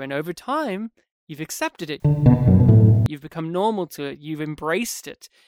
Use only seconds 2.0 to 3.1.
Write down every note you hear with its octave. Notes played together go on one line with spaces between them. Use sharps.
D3
B2
F#2
B2
A2